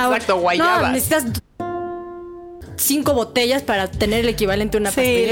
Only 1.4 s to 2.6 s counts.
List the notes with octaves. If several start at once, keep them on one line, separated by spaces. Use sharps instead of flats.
F4